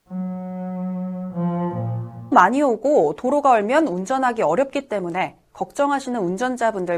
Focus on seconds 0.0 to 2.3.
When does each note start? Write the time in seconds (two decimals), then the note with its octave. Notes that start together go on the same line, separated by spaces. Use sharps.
0.09 F#3
1.34 F3
1.76 A#2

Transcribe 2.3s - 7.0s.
많이 오고 도로가 얼면 운전하기 어렵기 때문에 걱정하시는 운전자분들